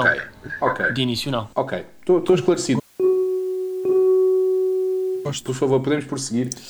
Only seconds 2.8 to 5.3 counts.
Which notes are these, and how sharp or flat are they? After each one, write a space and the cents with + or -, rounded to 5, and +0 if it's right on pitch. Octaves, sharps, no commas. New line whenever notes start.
F#4 +10
F#4 +20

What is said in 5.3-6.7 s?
Gosto. Por favor, podemos prosseguir.